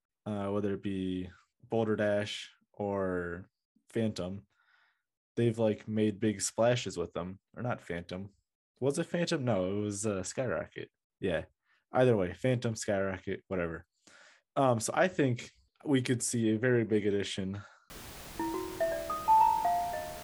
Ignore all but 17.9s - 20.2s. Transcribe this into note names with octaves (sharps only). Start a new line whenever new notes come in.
E4
F#4
E5
D5
D#6
A5
A#5
F5
D#5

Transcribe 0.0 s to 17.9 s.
uh, whether it be Boulder Dash or Phantom. They've like made big splashes with them, or not Phantom, was it Phantom? No, it was uh, Skyrocket. Yeah. Either way, Phantom, Skyrocket, whatever. Um, so I think we could see a very big addition